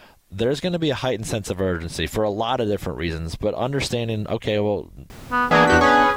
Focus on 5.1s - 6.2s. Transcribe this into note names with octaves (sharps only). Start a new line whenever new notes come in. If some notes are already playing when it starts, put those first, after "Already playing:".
B3
E3 A#3 B3 D4 G#4
E2 F#4 G4 B6
C#4 G#4 B4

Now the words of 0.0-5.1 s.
there's going to be a heightened sense of urgency for a lot of different reasons. But understanding, okay, well,